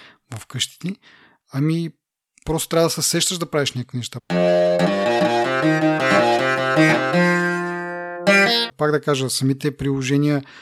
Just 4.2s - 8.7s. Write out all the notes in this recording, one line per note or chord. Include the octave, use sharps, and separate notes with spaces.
F2
F2
G2
A#2
G2
A#2
C3
D#3
D#3
C3
G2
A#2
C3
C3
D#3
A#2
C3
F3
G3
A#3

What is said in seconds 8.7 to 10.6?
Пак да кажа, самите приложения